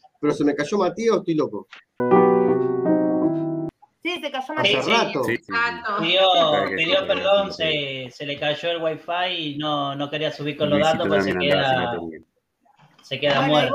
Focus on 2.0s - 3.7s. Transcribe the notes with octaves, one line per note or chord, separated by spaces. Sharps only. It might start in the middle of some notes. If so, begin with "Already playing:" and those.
Already playing: B2 B4
F#3 B3 G4
C3 F#4
F#3 C4 D#4
F#4
D#3 E4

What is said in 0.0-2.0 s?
pero se me cayó Matías o estoy loco.